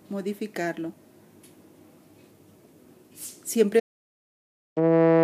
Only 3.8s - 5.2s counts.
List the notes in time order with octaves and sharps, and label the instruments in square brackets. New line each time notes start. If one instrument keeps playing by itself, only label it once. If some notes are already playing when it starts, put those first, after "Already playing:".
[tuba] E3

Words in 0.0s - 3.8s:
modificarlo, siempre